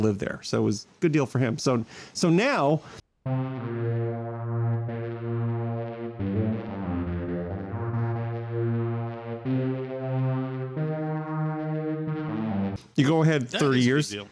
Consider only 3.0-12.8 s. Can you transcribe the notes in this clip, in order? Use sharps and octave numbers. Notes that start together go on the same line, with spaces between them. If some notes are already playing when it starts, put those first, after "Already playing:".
C3
A#2
A#2
G2
A2
A#2
G2
F2
F2
F2
G2
A#2
A#2
A#2
C3
D#3
D#3
A2
G2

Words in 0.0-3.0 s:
live there, so it was a good deal for him. So so now